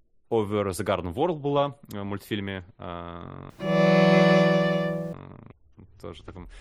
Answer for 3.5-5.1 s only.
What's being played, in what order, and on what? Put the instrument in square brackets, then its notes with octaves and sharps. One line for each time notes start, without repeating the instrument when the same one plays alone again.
[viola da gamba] E3 F#3 D5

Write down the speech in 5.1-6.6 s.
Тоже таком...